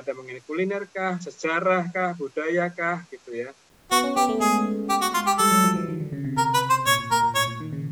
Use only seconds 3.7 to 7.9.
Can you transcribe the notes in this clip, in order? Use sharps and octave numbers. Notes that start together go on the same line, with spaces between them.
B3 F#4
C#4
B3 G4
A3
G#3 G#4
G4
F#4
F4
G4
G3 A4
F#3
F3
E3
D#3
D3
C#3
C3
C3 A#4
B4
C5
A#2 C#5
A#2
A#2 A#4
A#2
A2 C#5
A#2
D#3
C#3